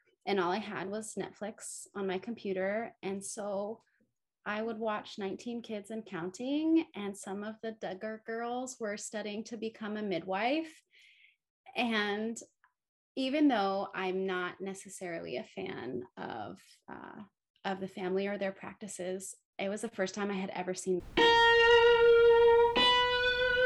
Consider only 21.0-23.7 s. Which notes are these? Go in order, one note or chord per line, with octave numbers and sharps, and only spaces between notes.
A#4
B4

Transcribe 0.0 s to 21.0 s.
And all I had was Netflix on my computer. And so I would watch 19 Kids and Counting, and some of the Duggar girls were studying to become a midwife. And even though I'm not necessarily a fan of, uh, of the family or their practices, it was the first time I had ever seen